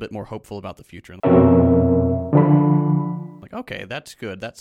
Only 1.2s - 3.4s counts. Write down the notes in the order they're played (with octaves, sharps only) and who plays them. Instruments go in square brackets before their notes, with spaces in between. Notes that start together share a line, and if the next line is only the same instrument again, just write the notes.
[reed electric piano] F2 B2 C4 C#4 A#4 E5
D3 F3 B5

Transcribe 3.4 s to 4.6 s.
like okay that's good. That's